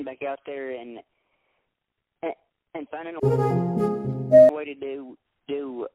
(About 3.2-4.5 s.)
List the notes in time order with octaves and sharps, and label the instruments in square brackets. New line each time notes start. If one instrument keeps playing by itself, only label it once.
[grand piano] C3 [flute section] G#4
[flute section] A#4
G#4
[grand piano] F3
[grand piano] G#3 [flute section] G#4
[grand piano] C3
[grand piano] C4 [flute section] D#5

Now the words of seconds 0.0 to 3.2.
back out there and and, finding a